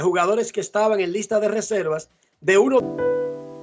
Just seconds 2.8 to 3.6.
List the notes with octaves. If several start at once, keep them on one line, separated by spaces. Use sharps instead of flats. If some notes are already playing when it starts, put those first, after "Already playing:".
Already playing: D3 G3 B3 E4
B4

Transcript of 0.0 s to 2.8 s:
jugadores que estaban en lista de reservas de uno